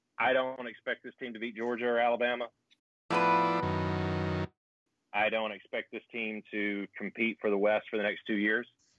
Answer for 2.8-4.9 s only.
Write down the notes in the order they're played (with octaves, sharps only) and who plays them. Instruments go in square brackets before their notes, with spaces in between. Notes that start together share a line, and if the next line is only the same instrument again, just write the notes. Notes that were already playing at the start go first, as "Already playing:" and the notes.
[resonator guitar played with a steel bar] A2 B3 B4 [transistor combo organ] F3 E4 D5
[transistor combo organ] F#2 D#3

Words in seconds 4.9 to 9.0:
I don't expect this team to compete for the West for the next two years.